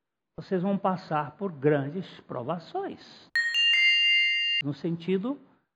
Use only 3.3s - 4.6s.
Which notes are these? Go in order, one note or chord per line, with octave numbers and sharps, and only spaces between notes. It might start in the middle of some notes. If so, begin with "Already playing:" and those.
A#6
F7
C7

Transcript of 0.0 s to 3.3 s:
vocês vão passar por grandes provações,